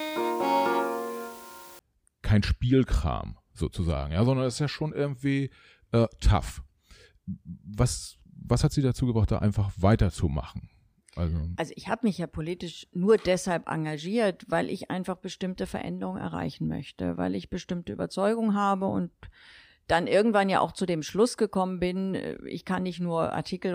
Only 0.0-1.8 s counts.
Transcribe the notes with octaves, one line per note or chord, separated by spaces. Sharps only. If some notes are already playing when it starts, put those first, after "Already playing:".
Already playing: D#4
A#3 F4
F#3 C#4
A#3 F4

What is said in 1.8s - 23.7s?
kein Spielkram sozusagen, ja, sondern das ist ja schon irgendwie äh, tough. Was was hat Sie dazu gebracht, da einfach weiterzumachen? Also, also ich habe mich ja politisch nur deshalb engagiert, weil ich einfach bestimmte Veränderungen erreichen möchte, weil ich bestimmte Überzeugungen habe und dann irgendwann ja auch zu dem Schluss gekommen bin, äh, ich kann nicht nur Artikel